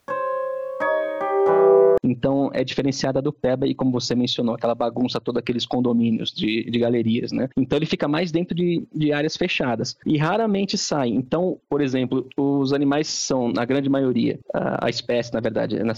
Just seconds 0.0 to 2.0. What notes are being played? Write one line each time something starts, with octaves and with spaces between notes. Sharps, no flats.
C5 C#5
D#4 C#5
G4
E3 G3 B4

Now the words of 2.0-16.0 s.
Então é diferenciada do peba e como você mencionou, aquela bagunça toda aqueles condomínios de, de galerias, né? Então ele fica mais dentro de, de áreas fechadas e raramente sai. Então, por exemplo, os animais são, na grande maioria, a, a espécie, na verdade, na,